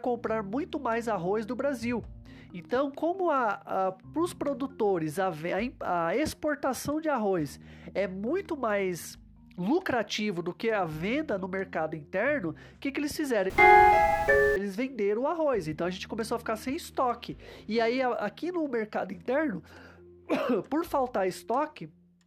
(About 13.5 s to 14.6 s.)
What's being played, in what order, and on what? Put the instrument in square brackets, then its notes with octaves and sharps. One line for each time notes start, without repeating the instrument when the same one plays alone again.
[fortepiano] F4 F#4 G#4 [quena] G#5 [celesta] C7
[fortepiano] E5
[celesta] G#4 C#5 A6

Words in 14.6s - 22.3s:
Eles venderam o arroz. Então a gente começou a ficar sem estoque. E aí, aqui no mercado interno, por faltar estoque,